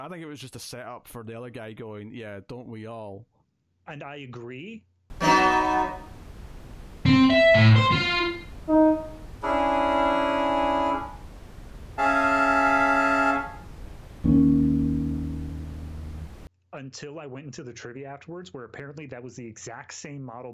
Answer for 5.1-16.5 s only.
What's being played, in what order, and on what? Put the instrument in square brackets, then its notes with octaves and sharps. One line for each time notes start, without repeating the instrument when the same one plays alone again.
[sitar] F#3 B3 D#4
[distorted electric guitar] C4
E5
A2
C5
F4
[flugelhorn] D#4
[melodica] C#4 D4 E4 G#4
[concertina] C#4 G#4 E5 F5 A5
[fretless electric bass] D#2 D#3 A#3 C#4